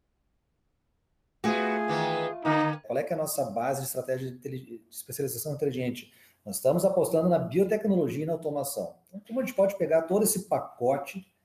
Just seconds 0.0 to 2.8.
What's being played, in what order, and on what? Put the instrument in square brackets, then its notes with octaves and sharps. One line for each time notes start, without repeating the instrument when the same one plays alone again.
[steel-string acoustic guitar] A3 F4 [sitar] B3 F#4 [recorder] G#4
[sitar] D#3 E3 B3
[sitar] D3 A#3 [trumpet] D#4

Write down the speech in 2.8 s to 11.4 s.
Qual é que é a nossa base de estratégia de, especialização inteligente? Nós estamos apostando na biotecnologia e na automação. Então, como a gente pode pegar todo esse pacote